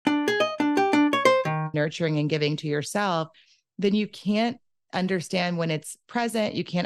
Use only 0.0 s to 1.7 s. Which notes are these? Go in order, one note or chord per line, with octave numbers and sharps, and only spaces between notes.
D4
G#4
D#5
D4
G4
D4
C#5
C5
D#3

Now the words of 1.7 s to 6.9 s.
nurturing and giving to yourself then you can't understand when it's present you can't